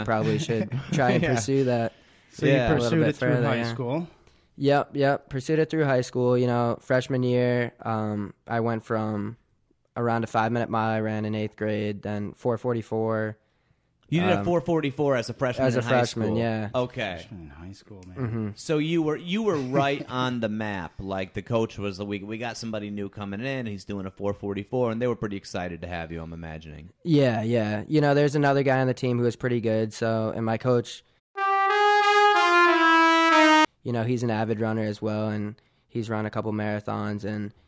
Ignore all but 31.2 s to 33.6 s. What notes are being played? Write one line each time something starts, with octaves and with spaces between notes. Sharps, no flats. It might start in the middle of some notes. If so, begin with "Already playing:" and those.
G4
G#4
G#4
F4
E4
D#4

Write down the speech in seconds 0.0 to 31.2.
you probably should try and Yeah. pursue that. So Yeah, you pursued bit it through further, high yeah. school. Yep, yep. Pursued it through high school. You know, freshman year, um, I went from around a five minute mile I ran in eighth grade, then 444. You did a Um, 444 as a freshman as a in high freshman, school. yeah. Okay. In high school, man. Mm-hmm. So you were you were right on the map. Like the coach was the week we got somebody new coming in. He's doing a 444, and they were pretty excited to have you. I'm imagining. Yeah, yeah. You know, there's another guy on the team who was pretty good. So, and my coach,